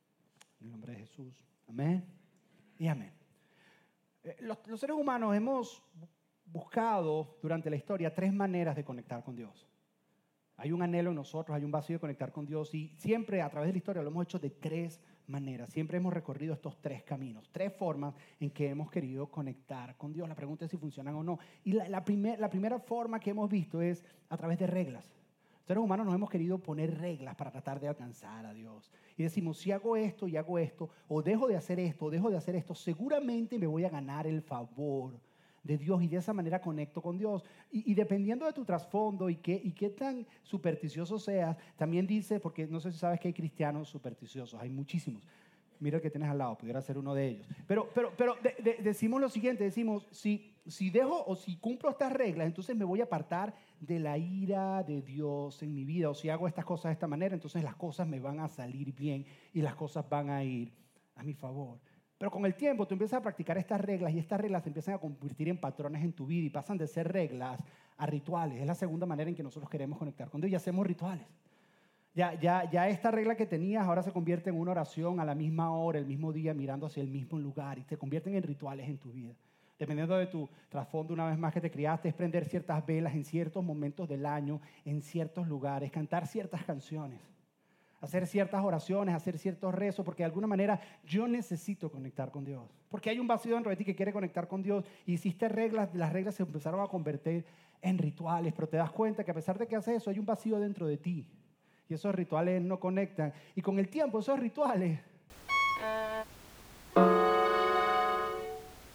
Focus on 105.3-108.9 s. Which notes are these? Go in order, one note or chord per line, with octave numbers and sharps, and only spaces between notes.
C#6
A3
F#3 G#3 F4 F#4 A4 F#5